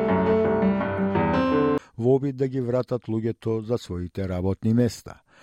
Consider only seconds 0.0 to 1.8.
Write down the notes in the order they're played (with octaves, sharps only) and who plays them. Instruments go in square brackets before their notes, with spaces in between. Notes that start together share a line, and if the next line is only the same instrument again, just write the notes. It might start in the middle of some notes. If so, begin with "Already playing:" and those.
Already playing: [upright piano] C2 A3
F#2
A3
C2
G3
G2
G3
E2
C4
D3